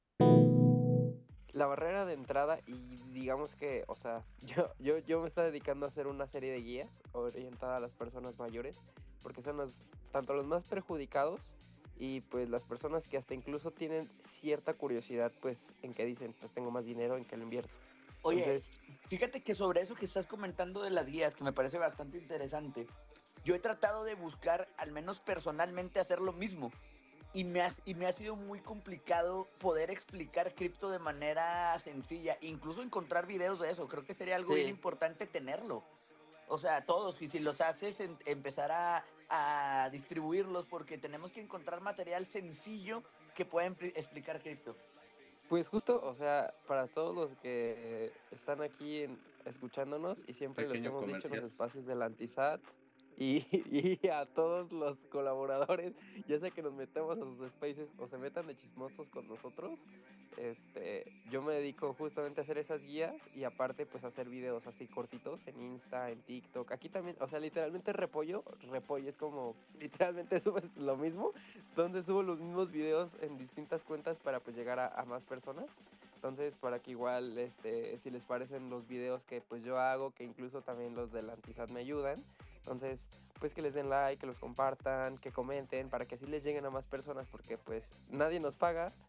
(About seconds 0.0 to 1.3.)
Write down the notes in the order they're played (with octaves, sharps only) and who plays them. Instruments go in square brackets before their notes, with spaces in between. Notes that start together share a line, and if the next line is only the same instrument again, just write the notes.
[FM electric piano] B2 D#3 F3 A3 B3